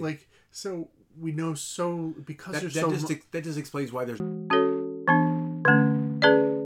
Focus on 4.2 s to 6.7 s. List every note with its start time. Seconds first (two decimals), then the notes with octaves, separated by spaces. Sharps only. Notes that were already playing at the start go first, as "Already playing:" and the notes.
Already playing: E3 G#3 F#4
4.50 C#4 F#4 A4 C#5
5.08 E3 B3 D4
5.65 D3 A3 C#4
6.22 C#4 G#4 B4 D5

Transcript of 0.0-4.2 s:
like so we know so because That, there's that so just mu- that just explains why there's